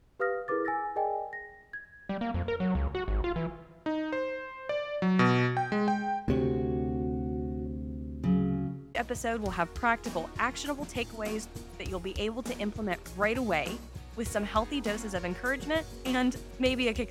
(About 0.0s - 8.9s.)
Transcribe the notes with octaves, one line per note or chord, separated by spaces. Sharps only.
G4 B4 F5 D#6 F6 A#6
E4 G#4 A#4 B4 D6 A6
G#5 E6 A6 A#6
G#4 A#4 D5 D#5 G5 G#5
A#6
G#6
G3
A#3
F2
A#4
F#3
C#2
F#4
G#1
F4
E3
D#4
C5
D5
F#3
B2
G5
G#3
G5
D2 C3 F#4 C#5
C#3 F#3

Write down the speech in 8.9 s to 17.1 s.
episode will have practical, actionable takeaways that you'll be able to implement right away with some healthy doses of encouragement and maybe a kick